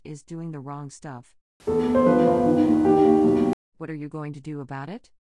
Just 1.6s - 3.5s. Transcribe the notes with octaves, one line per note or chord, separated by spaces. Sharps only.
E2 A4
E2
C5
F3 B4
G1
D#3
D#2
D#3 G4
D#2
B1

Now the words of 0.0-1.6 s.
is doing the wrong stuff.